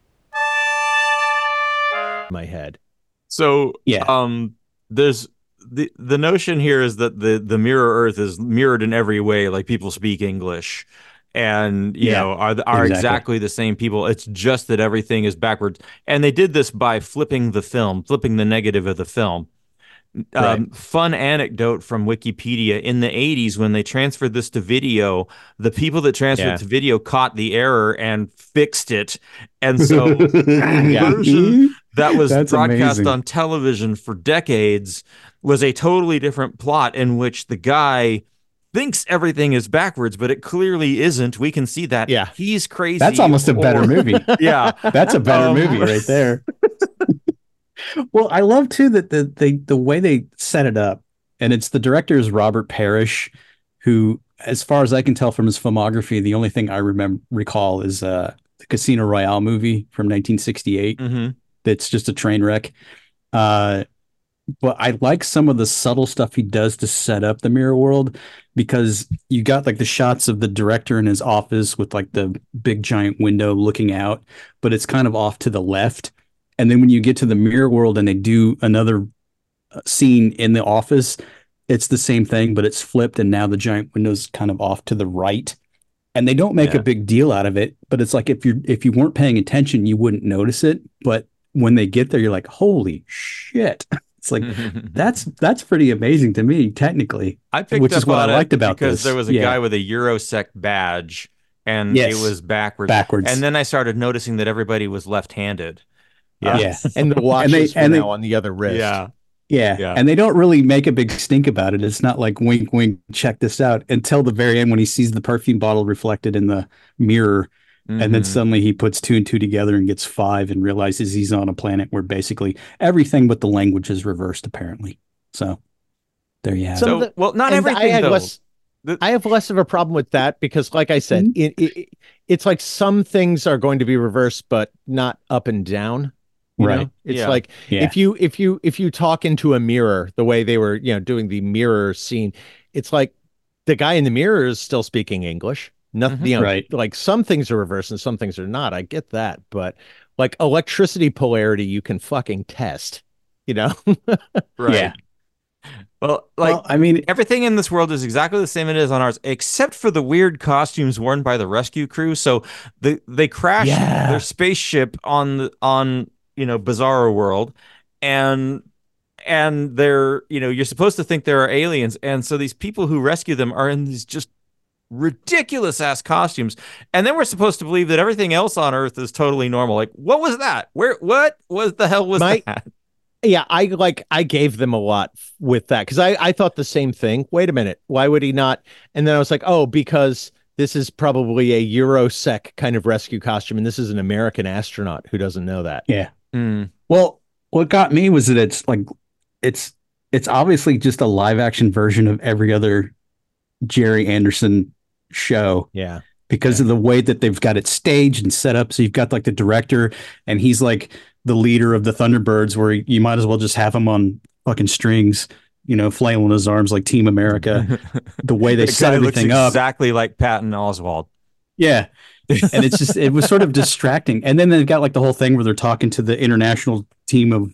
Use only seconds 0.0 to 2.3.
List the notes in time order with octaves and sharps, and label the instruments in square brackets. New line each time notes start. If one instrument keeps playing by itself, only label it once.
[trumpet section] D5 [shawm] A5
[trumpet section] G#3 G#4 F5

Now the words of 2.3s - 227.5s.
my head. So Yeah. um there's the the notion here is that the the mirror earth is mirrored in every way like people speak english and you Yeah, know are are exactly. exactly. the same people it's just that everything is backwards and they did this by flipping the film flipping the negative of the film um, fun anecdote from wikipedia in the 80s when they transferred this to video the people that transferred Yeah. to video caught the error and fixed it and so Yeah. version that was That's broadcast amazing. on television for decades was a totally different plot in which the guy thinks everything is backwards, but it clearly isn't. We can see that. Yeah. He's crazy. That's almost a better or- movie. Yeah. That's a better Um, movie right there. Well, I love too that the they the way they set it up, and it's the director is Robert Parrish, who, as far as I can tell from his filmography, the only thing I remember recall is uh, the Casino Royale movie from 1968. Mhm. That's just a train wreck. Uh, but I like some of the subtle stuff he does to set up the mirror world because you got like the shots of the director in his office with like the big giant window looking out, but it's kind of off to the left. And then when you get to the mirror world and they do another uh, scene in the office, it's the same thing, but it's flipped, and now the giant window's kind of off to the right. And they don't make Yeah. a big deal out of it, but it's like if you if you weren't paying attention, you wouldn't notice it. But when they get there, you're like, holy shit. It's like that's that's pretty amazing to me, technically. I picked which up is what on I liked about because this. there was a Yeah. guy with a Eurosec badge and Yes. it was backwards. Backwards. And then I started noticing that everybody was left-handed. Yeah. Yeah. And the watches they- were and they- now on the other wrist. Yeah. Yeah. Yeah. And they don't really make a big stink about it. It's not like wink, wink, check this out until the very end when he sees the perfume bottle reflected in the mirror. And then Mhm. suddenly he puts two and two together and gets five and realizes he's on a planet where basically everything but the language is reversed, apparently. So there you have Some it. So, the- well, not everything I had though. less. The- I have less of a problem with that because, like I said, it, it, it's like some things are going to be reversed, but not up and down. You Right. know? It's Yeah. like Yeah. if you if you if you talk into a mirror the way they were, you know, doing the mirror scene, it's like the guy in the mirror is still speaking English. Nothing, Mhm. you know, Right. like some things are reversed and some things are not. I get that, but like electricity polarity, you can fucking test. You know, right. Yeah. Well, like well, I mean, everything in this world is exactly the same it is on ours, except for the weird costumes worn by the rescue crew. So the they crash Yeah. their spaceship on the on you know Bizarro World, and and they're you know you're supposed to think there are aliens, and so these people who rescue them are in these just ridiculous ass costumes, and then we're supposed to believe that everything else on Earth is totally normal. Like, what was that? Where what was the hell was My- that? Yeah, I like I gave them a lot f- with that because I I thought the same thing. Wait a minute, why would he not? And then I was like, oh, because this is probably a Eurosec kind of rescue costume, and this is an American astronaut who doesn't know that. yeah. Mm, Well, what got me was that it's like it's it's obviously just a live action version of every other Gerry Anderson show Yeah, because of the way that they've got it staged and set up. So you've got like the director and he's like the leader of the Thunderbirds where you might as well just have him on fucking strings, you know, flailing his arms like Team America. the way they the set everything up. exactly like Patton Oswalt. Yeah. And it's just it was sort of distracting. And then they've got like the whole thing where they're talking to the international team of